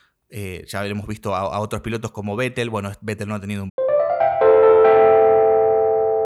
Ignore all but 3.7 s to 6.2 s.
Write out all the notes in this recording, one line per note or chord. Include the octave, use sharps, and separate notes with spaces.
C5
D5
E5
F5
E5 G5
A4 C5
A4
E5 G5